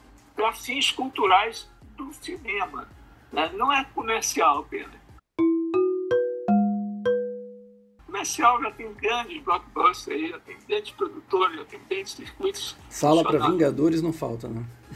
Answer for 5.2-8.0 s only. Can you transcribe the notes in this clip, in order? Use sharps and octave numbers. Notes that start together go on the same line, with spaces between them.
E4
F#4
B4
G#3
B4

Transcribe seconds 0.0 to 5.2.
para fins culturais do cinema. Né? Não é comercial apenas